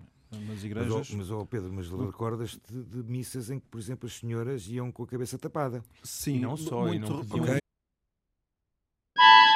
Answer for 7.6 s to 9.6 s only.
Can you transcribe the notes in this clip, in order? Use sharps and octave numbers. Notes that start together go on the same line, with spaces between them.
A5 B5 G#6